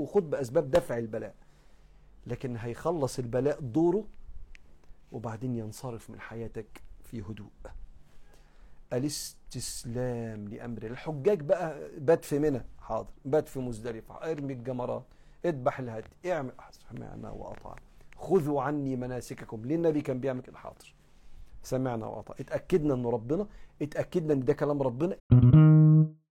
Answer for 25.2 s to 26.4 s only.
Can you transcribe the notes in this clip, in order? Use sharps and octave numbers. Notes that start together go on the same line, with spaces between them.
B2
B2
D#3